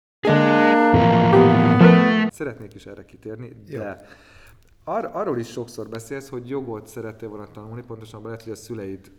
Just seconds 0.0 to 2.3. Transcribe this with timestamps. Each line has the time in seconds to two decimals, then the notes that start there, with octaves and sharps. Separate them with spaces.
0.25 D3 G#3 A#3 D4 G#4 D#5
0.94 F2 A2 E3 F3
1.33 B3 G4
1.81 F3 A3 A#4 B4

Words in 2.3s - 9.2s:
szeretnék is erre kitérni, Jó. Ar- arról is sokszor beszélsz, hogy jogot szerettél volna tanulni, pontosan lehet, hogy a szüleid